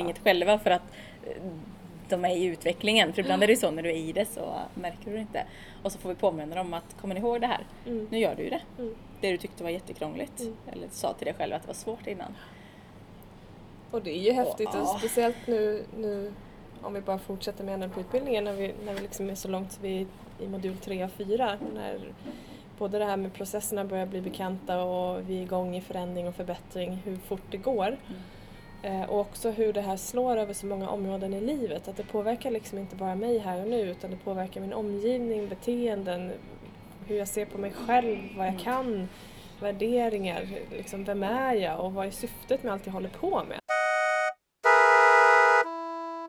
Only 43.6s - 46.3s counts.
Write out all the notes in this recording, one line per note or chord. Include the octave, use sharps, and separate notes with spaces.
D#5 F#5
G#4 A#4 B4 E5
E4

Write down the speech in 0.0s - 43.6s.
inget själva för att eh, de är i utvecklingen. För ibland är det så när du är i det så märker du det inte. Och så får vi påminna dem att kommer ni ihåg det här? Mm. Nu gör du ju det. Mm. Det du tyckte var jättekrångligt. Mm. Eller sa till dig själv att det var svårt innan. Och det är ju häftigt Ja. och speciellt nu, nu om vi bara fortsätter med NLP-utbildningen när vi, när vi liksom är så långt så vi är i modul 3 och 4 när både det här med processerna börjar bli bekanta och vi är igång i förändring och förbättring, hur fort det går. Eh, och också hur det här slår över så många områden i livet. Att det påverkar liksom inte bara mig här och nu utan det påverkar min omgivning, beteenden, hur jag ser på mig själv, vad jag kan, värderingar, liksom, vem är jag och vad är syftet med allt jag håller på med.